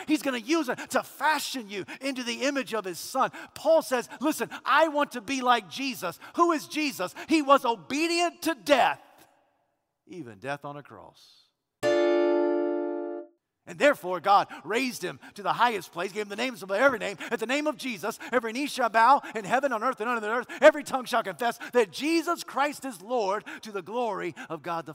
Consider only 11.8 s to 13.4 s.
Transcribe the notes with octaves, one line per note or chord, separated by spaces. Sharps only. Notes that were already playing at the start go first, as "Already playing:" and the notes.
D4 F4 G#4 A4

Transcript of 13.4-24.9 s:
And therefore, God raised him to the highest place, gave him the names of every name. At the name of Jesus, every knee shall bow in heaven, on earth, and under the earth. Every tongue shall confess that Jesus Christ is Lord to the glory of God the